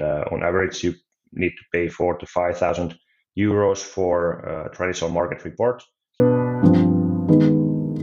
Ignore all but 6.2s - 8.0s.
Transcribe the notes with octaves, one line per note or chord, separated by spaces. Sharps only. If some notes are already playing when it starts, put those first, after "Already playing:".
Already playing: B2 B3 D4 B4
G2 F3 C4
D#3 G#3 B3 D#4 B4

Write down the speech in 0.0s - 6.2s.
uh, on average, you need to pay four to five thousand euros for a traditional market report.